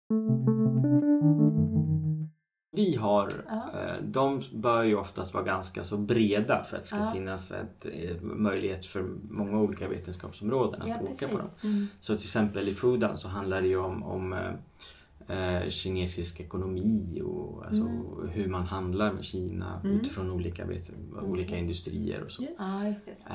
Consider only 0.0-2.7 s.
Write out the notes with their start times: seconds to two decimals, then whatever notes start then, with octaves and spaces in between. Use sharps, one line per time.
0.10 A3
0.29 C3
0.47 A3
0.65 C3
0.84 D4
1.02 D4
1.21 D#3
1.39 A3
1.57 F#2
1.76 D#3